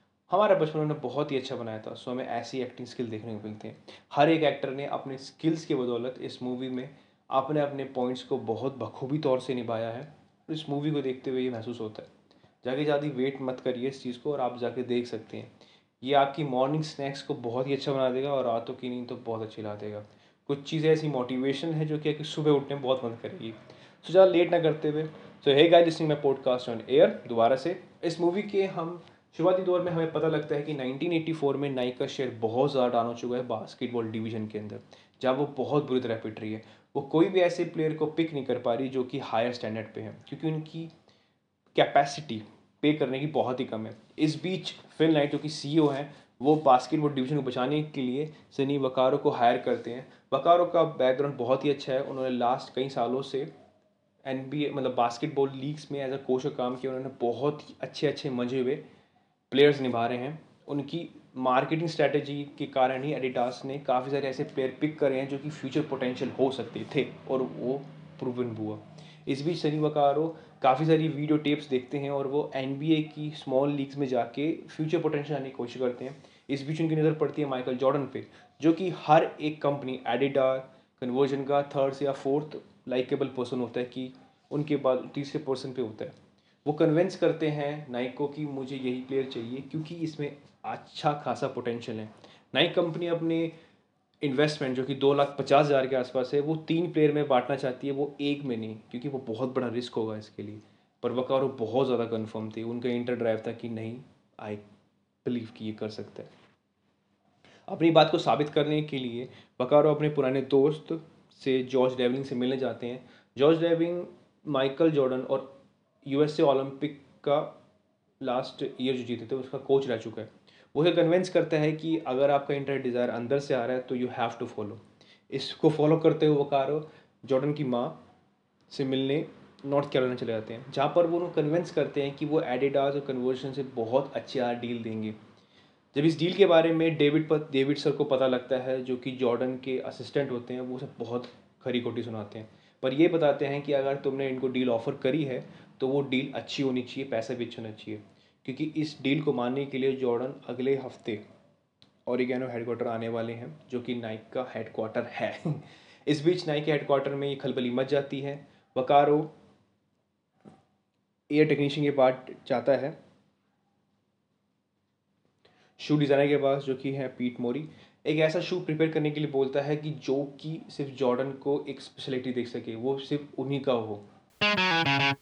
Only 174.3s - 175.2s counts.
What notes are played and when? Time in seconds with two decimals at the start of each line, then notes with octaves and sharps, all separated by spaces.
174.42 G#3
174.58 F#3
174.71 E3
174.86 C#3
175.00 C#3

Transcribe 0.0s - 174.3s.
हमारा बचपन उन्होंने बहुत ही अच्छा बनाया था। सो हमें ऐसी एक्टिंग स्किल देखने को मिलते हैं। हर एक एक्टर ने अपने स्किल्स की बदौलत इस मूवी में अपने अपने पॉइंट्स को बहुत बखूबी तौर से निभाया है इस मूवी को देखते हुए ये महसूस होता है। जाके ज़्यादा वेट मत करिए इस चीज़ को और आप जाके देख सकते हैं। ये आपकी मॉर्निंग स्नैक्स को बहुत ही अच्छा बना देगा और रातों की नींद तो बहुत अच्छी ला देगा। कुछ चीज़ें ऐसी मोटिवेशन है जो कि सुबह उठने में बहुत मदद करेगी। सो ज़्यादा लेट ना करते हुए। So hey guys listening my podcast on air दोबारा से। इस मूवी के हम, शुरुआती दौर में हमें पता लगता है कि 1984 में नाइक का शेयर बहुत ज़्यादा डाउन हो चुका है बास्केटबॉल डिवीज़न के अंदर, जहाँ वो बहुत बुरी तरह पिट रही है। वो कोई भी ऐसे प्लेयर को पिक नहीं कर पा रही जो कि हायर स्टैंडर्ड पे है, क्योंकि उनकी कैपेसिटी पे करने की बहुत ही कम है। इस बीच फिल नाइट जो कि सी e हैं, वो बास्केटबॉल डिवीज़न को बचाने के लिए सनी वकारो को हायर करते हैं। वकारो का बैकग्राउंड बहुत ही अच्छा है। उन्होंने लास्ट कई सालों से एन बी ए मतलब बास्केटबॉल लीग्स में एज अ कोच का काम किया, उन्होंने बहुत ही अच्छे अच्छे मज़े हुए प्लेयर्स निभा रहे हैं। उनकी मार्केटिंग स्ट्रैटेजी के कारण ही एडिडास ने काफ़ी सारे ऐसे प्लेयर पिक करे हैं जो कि फ्यूचर पोटेंशियल हो सकते थे और वो प्रूवन हुआ। इस बीच सनी वकारो काफ़ी सारी वीडियो टेप्स देखते हैं और वो एनबीए की स्मॉल लीग्स में जाके फ्यूचर पोटेंशियल आने की कोशिश करते हैं। इस बीच उनकी नज़र पड़ती है माइकल जॉर्डन पे, जो कि हर एक कंपनी एडिडार कन्वर्जन का थर्ड या फोर्थ लाइकेबल पर्सन होता है कि उनके बाद तीसरे पर्सन पे होता है। वो कन्विंस करते हैं नाइक को कि मुझे यही प्लेयर चाहिए क्योंकि इसमें अच्छा खासा पोटेंशियल है। नाइक कंपनी अपने इन्वेस्टमेंट जो कि दो लाख पचास हज़ार के आसपास है, वो तीन प्लेयर में बांटना चाहती है, वो एक में नहीं, क्योंकि वो बहुत बड़ा रिस्क होगा इसके लिए। पर वकारो बहुत ज़्यादा कन्फर्म थी, उनका इंटर ड्राइव था कि नहीं आई बिलीव कि ये कर सकता है। अपनी बात को साबित करने के लिए वकारो अपने पुराने दोस्त से जॉर्ज डेवलिंग से मिलने जाते हैं। जॉर्ज डेविंग माइकल जॉर्डन और यूएसए ओलंपिक का लास्ट ईयर जो जीते थे, उसका कोच रह चुका है। वो ये कन्विंस करता है कि अगर आपका इंटर डिज़ायर अंदर से आ रहा है तो यू हैव टू फॉलो इसको फॉलो करते हुए वो कारो जॉर्डन की माँ से मिलने नॉर्थ कैरोलिना चले जाते हैं, जहाँ पर वो उन्हें कन्विंस करते हैं कि वो एडिडास और कन्वर्जन से बहुत अच्छी डील देंगे। जब इस डील के बारे में डेविड पर, डेविड सर को पता लगता है जो कि जॉर्डन के असिस्टेंट होते हैं, वो सब बहुत खरी खोटी सुनाते हैं। पर ये बताते हैं कि अगर तुमने इनको डील ऑफ़र करी है तो वो डील अच्छी होनी चाहिए, पैसा भी अच्छा होना चाहिए। क्योंकि इस डील को मानने के लिए जॉर्डन अगले हफ़्ते ओरिगेनो हेडक्वार्टर आने वाले हैं, जो कि नाइक का हेडक्वार्टर है। इस बीच नाइक के हेडक्वार्टर में ये खलबली मच जाती है। वकारो, एयर टेक्नीशियन के पास जाता है शू डिज़ाइनर के पास, जो कि है पीट मोरी, एक ऐसा शू प्रिपेयर करने के लिए बोलता है कि जो कि सिर्फ़ जॉर्डन को एक स्पेशलिटी देख सके, वो सिर्फ़ उन्हीं का हो।